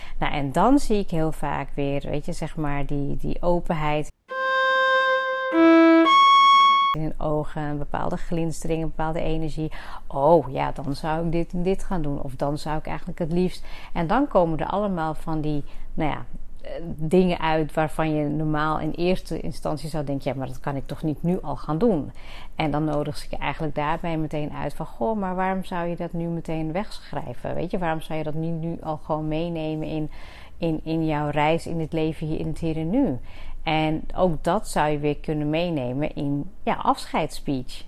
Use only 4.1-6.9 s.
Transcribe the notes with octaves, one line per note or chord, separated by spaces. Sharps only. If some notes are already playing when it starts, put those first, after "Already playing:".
C5
E4
C#6